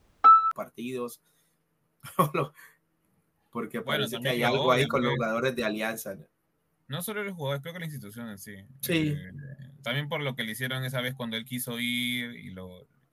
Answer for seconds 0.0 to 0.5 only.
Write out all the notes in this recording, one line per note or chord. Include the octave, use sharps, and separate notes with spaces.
E6